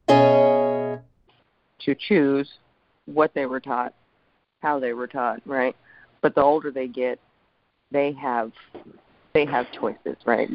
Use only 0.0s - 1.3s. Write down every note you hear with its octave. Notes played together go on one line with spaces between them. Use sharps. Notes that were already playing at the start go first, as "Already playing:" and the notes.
B2 C#4 G#4 C#5 D#5 E5